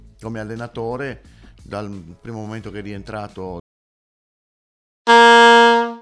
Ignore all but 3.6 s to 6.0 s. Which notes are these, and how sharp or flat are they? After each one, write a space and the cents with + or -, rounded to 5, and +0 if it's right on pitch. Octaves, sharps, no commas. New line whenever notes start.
A#3 +5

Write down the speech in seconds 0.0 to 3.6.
come, allenatore dal primo momento che è rientrato